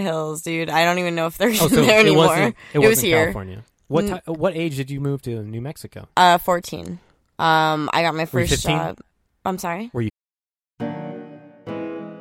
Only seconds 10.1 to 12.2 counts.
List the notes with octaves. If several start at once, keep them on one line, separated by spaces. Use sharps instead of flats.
D#3 F#3 A#3 D4
E3 G#3 C4